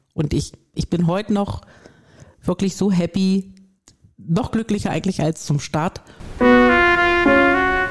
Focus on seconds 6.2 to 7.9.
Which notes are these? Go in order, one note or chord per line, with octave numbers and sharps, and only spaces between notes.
B3 F#4
F4
F4
C#4 F4
F#4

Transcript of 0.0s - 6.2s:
Und ich, ich bin heute noch wirklich so happy, noch glücklicher eigentlich als zum Start.